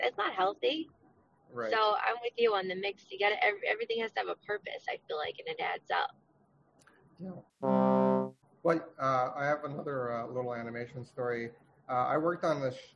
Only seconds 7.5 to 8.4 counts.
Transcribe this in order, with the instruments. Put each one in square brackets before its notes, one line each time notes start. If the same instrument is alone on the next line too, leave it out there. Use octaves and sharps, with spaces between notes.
[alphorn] C3 [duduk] G3